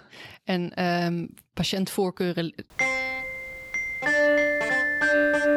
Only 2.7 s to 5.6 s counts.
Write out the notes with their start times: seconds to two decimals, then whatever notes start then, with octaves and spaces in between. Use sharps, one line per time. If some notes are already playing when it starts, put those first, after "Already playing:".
2.79 C4 C7
3.74 C7
4.02 C4
4.06 D4 A6
4.38 C7
4.61 A3
4.70 C4 A6
5.01 D4 G6
5.33 D4